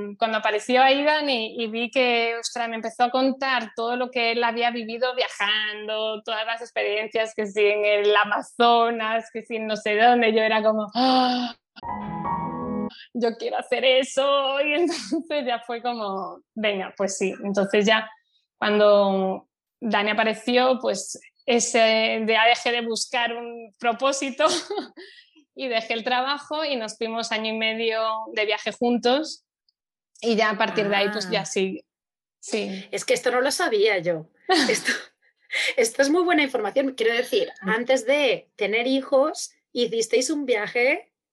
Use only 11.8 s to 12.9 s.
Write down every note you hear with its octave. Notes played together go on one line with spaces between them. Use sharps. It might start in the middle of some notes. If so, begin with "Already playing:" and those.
A#5
G#3 G#5 B5
E3
E3 A#5 C#6
B3
G#3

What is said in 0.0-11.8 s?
cuando apareció Aidan y, y, vi que, ostras, me empezó a contar todo lo que él había vivido viajando, todas las experiencias que sí en el Amazonas, que sí no sé dónde, yo era como, ¡Ah!